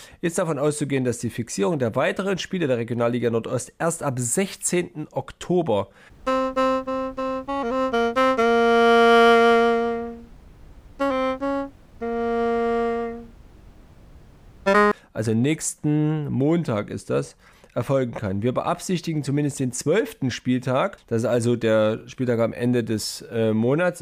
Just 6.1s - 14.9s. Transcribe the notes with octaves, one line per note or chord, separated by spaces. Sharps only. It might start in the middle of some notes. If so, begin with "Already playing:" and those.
C4
C4
C4
C4
C#4
A#3
C4
A#3
C4
A#3
C#4
C4
C#4
A#3
G3
G#3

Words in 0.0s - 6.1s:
ist davon auszugehen, dass die Fixierung der weiteren Spiele der Regionalliga Nordost erst ab 16. Oktober,